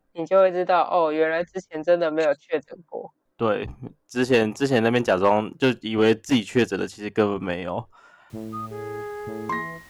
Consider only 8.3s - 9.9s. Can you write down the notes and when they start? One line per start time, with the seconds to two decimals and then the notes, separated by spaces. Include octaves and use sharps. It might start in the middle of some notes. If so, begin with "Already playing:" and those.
8.33 A2
8.53 D#6
8.70 G#4
9.27 A2
9.49 E3 C6 A#6